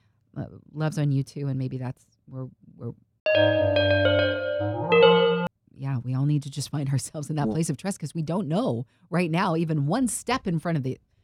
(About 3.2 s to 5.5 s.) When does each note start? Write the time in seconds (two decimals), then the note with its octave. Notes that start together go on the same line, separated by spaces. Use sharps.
3.26 D#5
3.35 G#2 D5
3.55 G2
3.76 D5
3.90 D5
4.05 C5
4.19 D5
4.60 G#2
4.74 A#2
4.82 D#3
4.88 F3 A#4
5.02 F3 C5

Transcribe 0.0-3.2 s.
uh, loves on you too, and maybe that's where where.